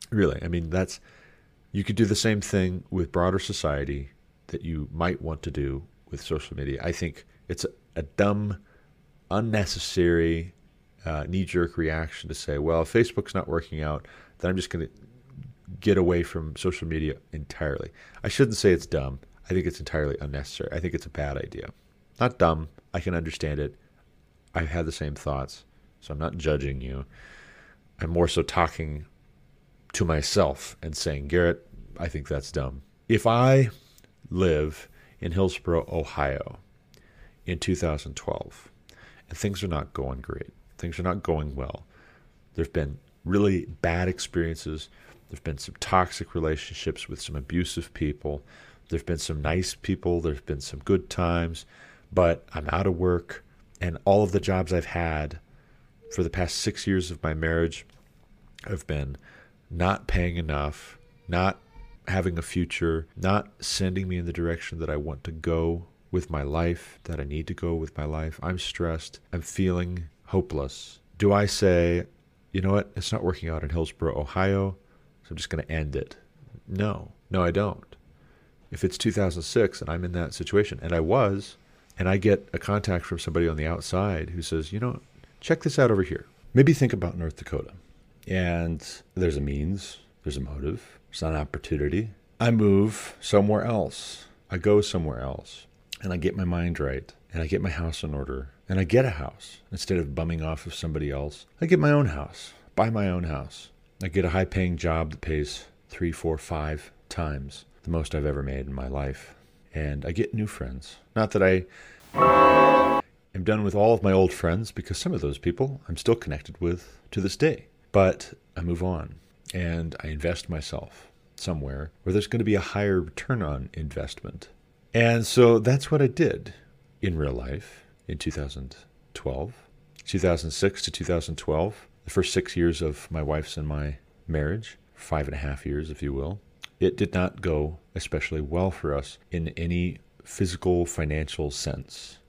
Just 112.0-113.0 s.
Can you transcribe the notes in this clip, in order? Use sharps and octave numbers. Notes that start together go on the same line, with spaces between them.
D#2 C#4 E4 C5 C#6 E6